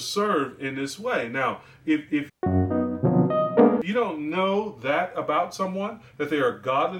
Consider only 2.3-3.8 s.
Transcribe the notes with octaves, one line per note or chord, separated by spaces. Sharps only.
F#2 F#4
B3 D#4
B2 D3 F3 F#3 B3 C4
D#5
G#3 A#3 B3 D4 A4 A#4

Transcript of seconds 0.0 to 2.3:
serve in this way. Now, if, if